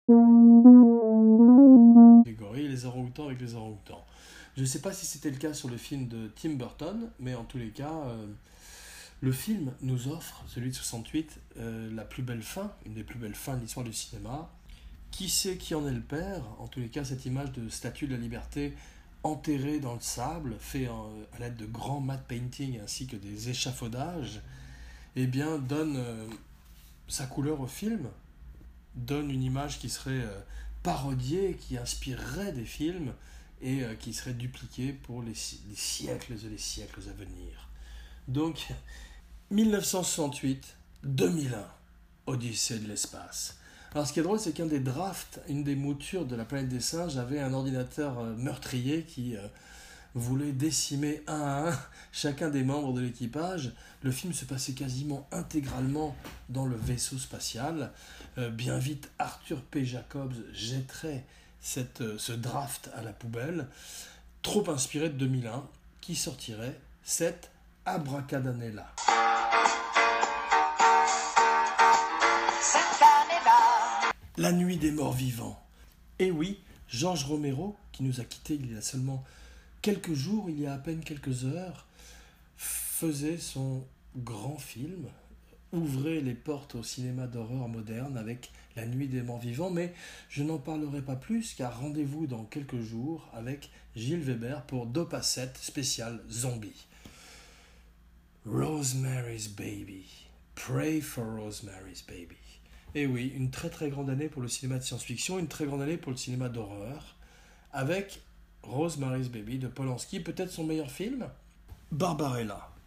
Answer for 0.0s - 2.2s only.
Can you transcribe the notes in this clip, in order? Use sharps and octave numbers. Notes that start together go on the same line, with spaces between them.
A#3
B3
A#3
A3
A#3
B3
C#4
C4
A#3
A#3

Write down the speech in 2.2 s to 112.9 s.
les gorilles, les orang-outans avec les orang-outans. Je ne sais pas si c'était le cas sur le film de Tim Burton, mais en tous les cas, le film nous offre, celui de 68, la plus belle fin, une des plus belles fins de l'histoire du cinéma. Qui sait qui en est le père? En tous les cas, cette image de statue de la liberté enterrée dans le sable, fait à l'aide de grands matte painting ainsi que des échafaudages, eh bien, donne euh, sa couleur au film, donne une image qui serait euh, parodiée, qui inspirerait des films et euh, qui serait dupliquée pour les, les siècles et les siècles à venir. Donc, 1968, 2001, Odyssée de l'espace. Alors ce qui est drôle, c'est qu'un des drafts, une des moutures de la planète des singes avait un ordinateur euh, meurtrier qui euh, voulait décimer un à un chacun des membres de l'équipage. Le film se passait quasiment intégralement dans le vaisseau spatial. Euh, bien vite, Arthur P. Jacobs jetterait ce draft à la poubelle, trop inspiré de 2001, qui sortirait cette Abracadanella. La nuit des morts vivants. Et oui, Georges Romero, qui nous a quittés il y a seulement quelques jours, il y a à peine quelques heures, faisait son grand film, ouvrait les portes au cinéma d'horreur moderne avec La Nuit des Morts Vivants, mais je n'en parlerai pas plus car rendez-vous dans quelques jours avec Gilles Weber pour Dopa 7 spécial zombie. Rosemary's Baby. Pray for Rosemary's Baby. Et oui, une très très grande année pour le cinéma de science-fiction, une très grande année pour le cinéma d'horreur, avec Rosemary's Baby de Polanski, peut-être son meilleur film, Barbarella.